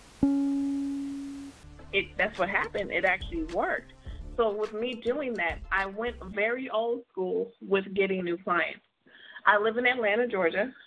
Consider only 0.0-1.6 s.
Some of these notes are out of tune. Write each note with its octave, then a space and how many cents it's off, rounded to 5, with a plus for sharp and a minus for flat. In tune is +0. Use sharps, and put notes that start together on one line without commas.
C#4 +10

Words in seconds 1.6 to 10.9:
it that's what happened. It actually worked. So with me doing that, I went very old school with getting new clients. I live in Atlanta, Georgia.